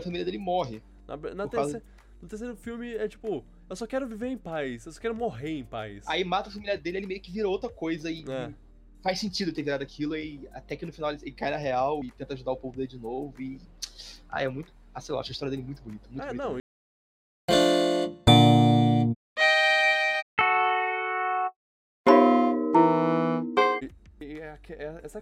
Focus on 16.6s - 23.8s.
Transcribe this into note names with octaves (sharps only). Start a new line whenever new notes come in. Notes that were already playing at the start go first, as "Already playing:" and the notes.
F3 A3 D4
A#2 D3 D6
D#5 G5
F#4 A4
B3 D#4 F4 G4 A#4 C#5 B5
E3 E4
G#4 C5 F#5 C7